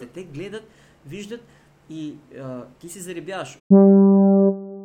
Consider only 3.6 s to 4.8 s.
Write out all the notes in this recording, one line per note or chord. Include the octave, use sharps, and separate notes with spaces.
G3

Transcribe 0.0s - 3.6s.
Те гледат, виждат и а, ти се заребяваш.